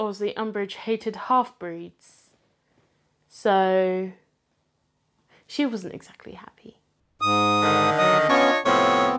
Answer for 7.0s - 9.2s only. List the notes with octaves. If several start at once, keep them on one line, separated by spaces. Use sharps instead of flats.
G#2 D#6
D3 D#3
F#3 D#5 D#6
B3 C#4 D4 F4 C#5
A2 C3 F3 B3 C4 C#5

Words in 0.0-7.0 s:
obviously Umbridge hated half breeds. So she wasn't exactly happy.